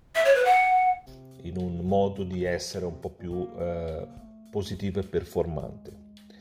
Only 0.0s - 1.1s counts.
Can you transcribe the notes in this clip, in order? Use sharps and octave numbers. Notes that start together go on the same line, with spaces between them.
E5
C#5
B4
F#5